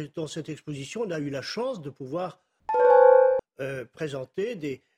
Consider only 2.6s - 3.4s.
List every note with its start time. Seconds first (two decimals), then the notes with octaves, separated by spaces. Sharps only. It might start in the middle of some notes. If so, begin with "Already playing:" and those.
2.69 A5
2.74 B4
2.80 C#5
2.85 C5
2.90 G#5